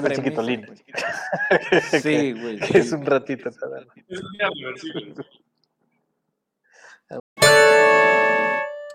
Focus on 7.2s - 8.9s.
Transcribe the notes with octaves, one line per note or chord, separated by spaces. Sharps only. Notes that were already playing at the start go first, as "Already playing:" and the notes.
A3 C#5 D5 A5 D6 F#6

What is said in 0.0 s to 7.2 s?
de Chiquitolina. Sí, güey. Es un ratito. Es A